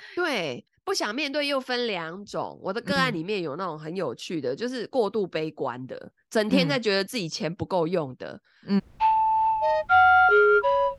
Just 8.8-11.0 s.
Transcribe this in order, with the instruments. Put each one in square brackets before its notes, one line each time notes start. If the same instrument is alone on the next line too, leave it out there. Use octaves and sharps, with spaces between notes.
[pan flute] A5
[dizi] D#5
[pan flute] F#5 [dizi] F6
[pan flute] G#4
[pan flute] C#5 [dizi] B5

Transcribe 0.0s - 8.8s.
对。不想面对又分两种，我的个案里面有那种很有趣的，嗯、就是过度悲观的，整天在觉得自己钱不够用的、嗯。